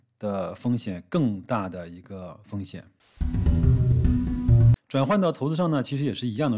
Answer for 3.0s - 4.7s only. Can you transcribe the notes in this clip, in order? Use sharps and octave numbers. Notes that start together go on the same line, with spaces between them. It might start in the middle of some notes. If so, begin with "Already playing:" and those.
B3
F#2
E2
C3
B2
F2
B3
B3
A#2
B3